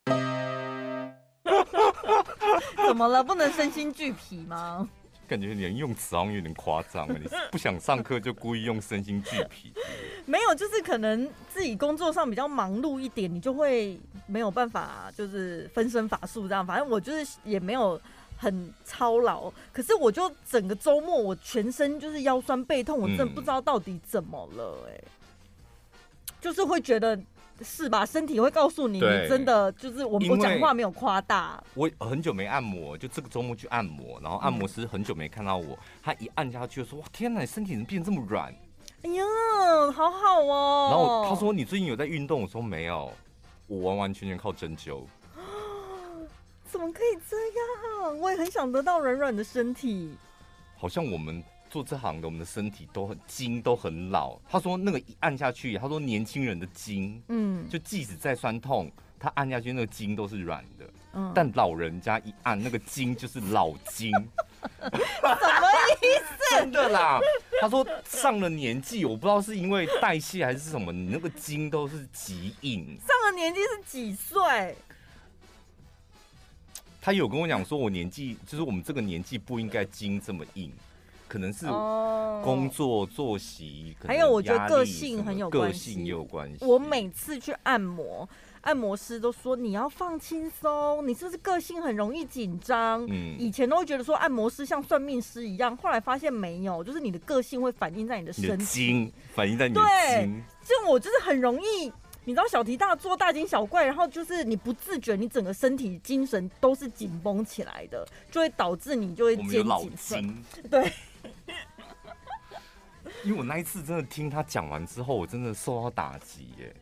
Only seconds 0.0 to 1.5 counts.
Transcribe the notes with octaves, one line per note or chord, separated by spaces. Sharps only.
C3 D#5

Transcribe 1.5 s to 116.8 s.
怎么了？不能身心俱疲吗？感觉你的用词好像有点夸张， 你不想上课就故意用身心俱疲？没有，就是可能自己工作上比较忙碌一点，你就会没有办法，就是分身乏术这样。反正我就是也没有很操劳，可是我就整个周末我全身就是腰酸背痛，我真的不知道到底怎么了哎、欸，嗯、就是会觉得。是吧？身体会告诉你，你真的就是我，我讲话没有夸大。我很久没按摩，就这个周末去按摩，然后按摩师很久没看到我，他一按下去就说：“哇，天哪，你身体怎么变这么软？”哎呀，好好哦。然后他说：“你最近有在运动？”我说：“没有，我完完全全靠针灸。”怎么可以这样？我也很想得到软软的身体。好像我们。做这行的，我们的身体都很筋都很老。他说那个一按下去，他说年轻人的筋，嗯，就即使再酸痛，他按下去那个筋都是软的。嗯，但老人家一按那个筋就是老筋，什么意思？真的啦。他说上了年纪，我不知道是因为代谢还是什么，你那个筋都是极硬。上了年纪是几岁？他有跟我讲说，我年纪就是我们这个年纪不应该筋这么硬。可能是工作作息，还有我觉得个性很有关系，个性也有关系。我每次去按摩，按摩师都说你要放轻松，你是不是个性很容易紧张？嗯，以前都会觉得说按摩师像算命师一样，后来发现没有，就是你的个性会反映在你的身体，反映在你的筋。就我就是很容易，你知道小题大做、大惊小怪，然后就是你不自觉，你整个身体精神都是紧绷起来的，就会导致你就会肩颈酸。对。因为我那一次真的听他讲完之后，我真的受到打击耶。